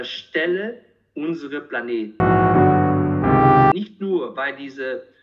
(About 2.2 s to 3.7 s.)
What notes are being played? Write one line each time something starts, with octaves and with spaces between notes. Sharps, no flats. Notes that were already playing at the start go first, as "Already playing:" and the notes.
Already playing: A#1 G#2 E3 F#4
G2 D3 F#3 B3 D4 F#4
C#2 C3 D#3 G#3 G4